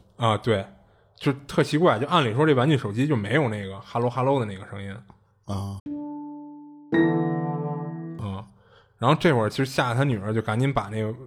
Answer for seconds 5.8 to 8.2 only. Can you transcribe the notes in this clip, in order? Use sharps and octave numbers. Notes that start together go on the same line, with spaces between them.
D4
D3 E3 G3 B3 A4 A#6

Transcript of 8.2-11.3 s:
嗯。然后这会儿其实吓他女儿就赶紧把那个